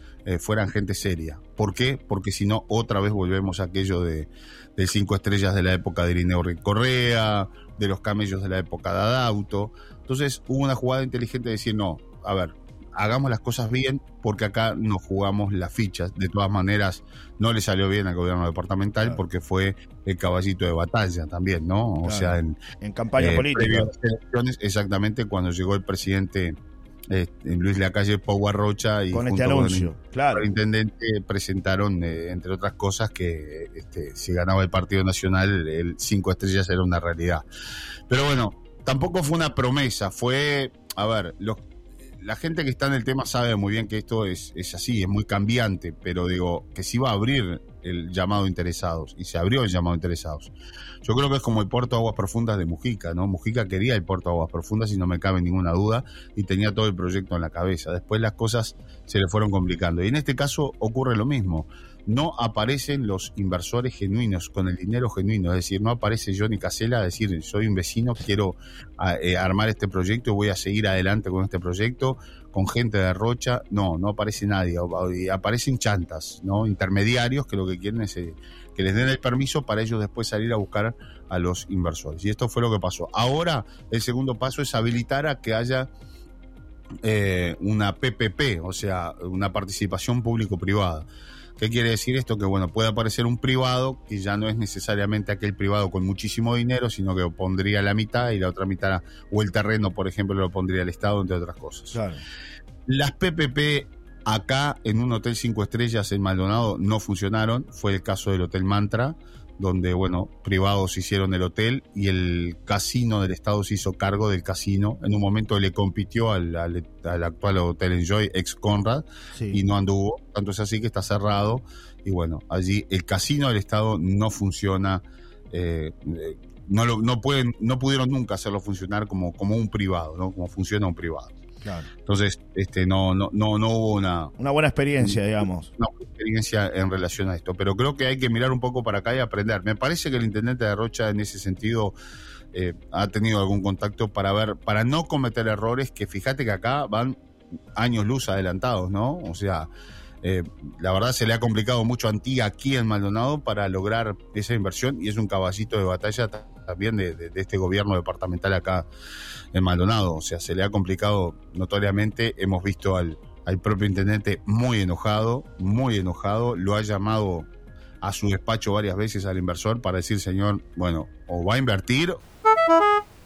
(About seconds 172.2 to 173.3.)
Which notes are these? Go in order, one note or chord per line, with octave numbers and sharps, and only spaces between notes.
A4
E5
E4
G#4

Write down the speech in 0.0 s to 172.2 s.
eh, fueran gente seria. ¿Por qué? Porque si no, otra vez volvemos a aquello de, cinco estrellas de la época de Irineo Correa, de los camellos de la época de Adauto. Entonces hubo una jugada inteligente de decir, no, a ver, hagamos las cosas bien porque acá nos jugamos las fichas. De todas maneras, no le salió bien al gobierno departamental claro. porque fue el caballito de batalla también, ¿no? Claro. O sea, en, en campaña eh, política. Exactamente cuando llegó el presidente eh, Luis Lacalle Pau Rocha y con este anuncio, con el, claro. el intendente presentaron, eh, entre otras cosas, que este, si ganaba el Partido Nacional, el cinco estrellas era una realidad. Pero bueno, tampoco fue una promesa, fue, a ver, los la gente que está en el tema sabe muy bien que esto es, es así, es muy cambiante, pero digo, que si va a abrir el llamado interesados, y se abrió el llamado interesados. Yo creo que es como el puerto aguas profundas de Mujica, ¿no? Mujica quería el puerto aguas profundas y no me cabe ninguna duda, y tenía todo el proyecto en la cabeza. Después las cosas se le fueron complicando. Y en este caso ocurre lo mismo no aparecen los inversores genuinos con el dinero genuino, es decir, no aparece Johnny Casella a decir soy un vecino, quiero a, eh, armar este proyecto y voy a seguir adelante con este proyecto, con gente de Rocha, no, no aparece nadie, aparecen chantas, ¿no? intermediarios que lo que quieren es eh, que les den el permiso para ellos después salir a buscar a los inversores. Y esto fue lo que pasó. Ahora el segundo paso es habilitar a que haya eh, una PPP, o sea, una participación público-privada. ¿Qué quiere decir esto? Que bueno, puede aparecer un privado que ya no es necesariamente aquel privado con muchísimo dinero, sino que pondría la mitad y la otra mitad, o el terreno, por ejemplo, lo pondría el Estado, entre otras cosas. Claro. Las PPP acá en un hotel cinco estrellas en Maldonado no funcionaron, fue el caso del Hotel Mantra, donde, bueno, privados hicieron el hotel y el casino del Estado se hizo cargo del casino. En un momento le compitió al, al, al actual Hotel Enjoy, ex Conrad, sí. y no anduvo. Tanto es así que está cerrado. Y bueno, allí el casino del Estado no funciona. Eh, no, lo, no, pueden, no pudieron nunca hacerlo funcionar como, como un privado, ¿no? Como funciona un privado. Claro. Entonces, este, no, no, no, no hubo una. Una buena experiencia, digamos. Una experiencia en relación a esto. Pero creo que hay que mirar un poco para acá y aprender. Me parece que el intendente de Rocha, en ese sentido, eh, ha tenido algún contacto para ver, para no cometer errores, que fíjate que acá van años luz adelantados, ¿no? O sea, eh, la verdad se le ha complicado mucho a Antía aquí en Maldonado para lograr esa inversión y es un caballito de batalla también de, este gobierno departamental acá en Maldonado. O sea, se le ha complicado notoriamente. Hemos visto al, al propio intendente muy enojado, muy enojado. Lo ha llamado a su despacho varias veces al inversor para decir, señor, bueno, o va a invertir